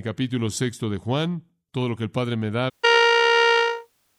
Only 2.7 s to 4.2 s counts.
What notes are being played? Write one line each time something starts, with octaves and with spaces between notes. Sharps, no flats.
A#4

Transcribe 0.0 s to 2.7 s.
capítulo sexto de Juan, todo lo que el Padre me da